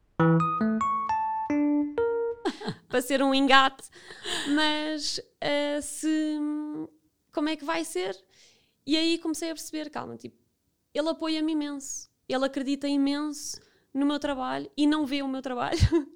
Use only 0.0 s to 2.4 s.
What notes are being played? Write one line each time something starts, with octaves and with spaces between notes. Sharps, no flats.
E3
D#6
A3
C#6
A5
D4
A#4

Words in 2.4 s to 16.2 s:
para ser um engate. Mas uh, se. Como é que vai ser? E aí comecei a perceber, calma, tipo, ele apoia-me imenso, ele acredita imenso no meu trabalho e não vê o meu trabalho.